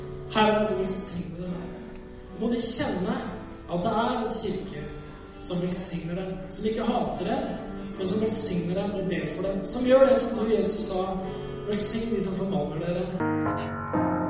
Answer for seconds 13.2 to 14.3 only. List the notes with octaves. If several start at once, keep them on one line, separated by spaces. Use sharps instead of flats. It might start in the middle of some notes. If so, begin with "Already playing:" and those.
Already playing: G#2 D#3 A#3
F#1
F#2 F3 C4 D#4